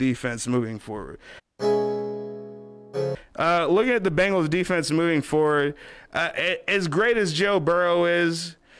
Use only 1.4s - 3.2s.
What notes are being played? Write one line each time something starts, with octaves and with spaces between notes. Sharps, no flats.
B2 G#3 C#4 E4 G#4
C#3 F3 A3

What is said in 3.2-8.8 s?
Uh, looking at the Bengals defense moving forward, uh, as great as Joe Burrow is,